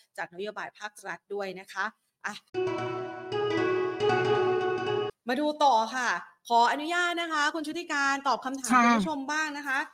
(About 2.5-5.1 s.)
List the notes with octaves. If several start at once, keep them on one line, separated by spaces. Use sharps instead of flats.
F#4
E4
F#4
G#4
E4
F#4
G#4
F#4
G#4
F#4
F#4
F#4
G#4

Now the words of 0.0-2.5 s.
จากนโยบายภาครัฐด้วยนะคะอะ